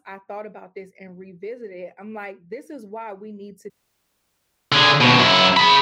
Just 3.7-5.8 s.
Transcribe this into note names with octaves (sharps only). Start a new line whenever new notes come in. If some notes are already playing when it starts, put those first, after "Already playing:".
D3 G#4
D#2 B2
F#2 E4
G#4 B5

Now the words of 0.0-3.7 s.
I thought about this and revisited it, I'm like, this is why we need to